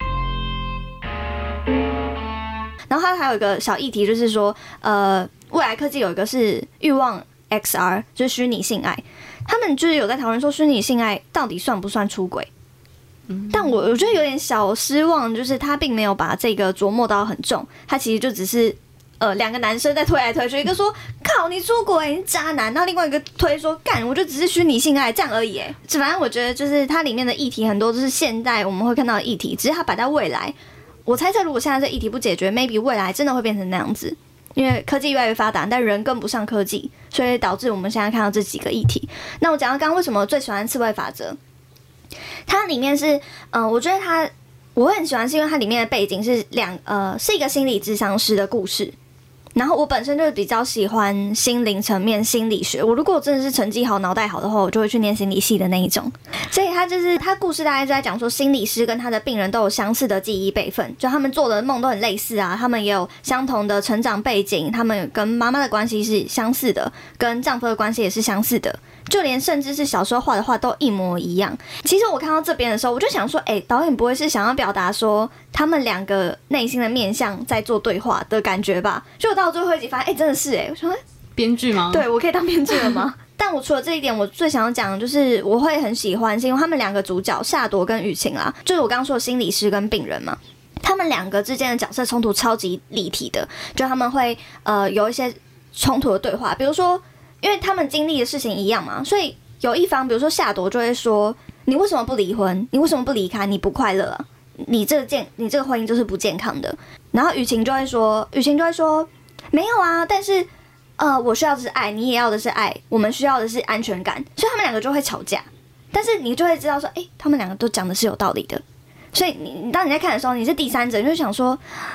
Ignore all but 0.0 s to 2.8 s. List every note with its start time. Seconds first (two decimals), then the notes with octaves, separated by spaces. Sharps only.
0.01 F1 A3 C5 C6
1.04 D2 A#2 G#3
1.67 A#2 C#3 C4 A4
2.17 A3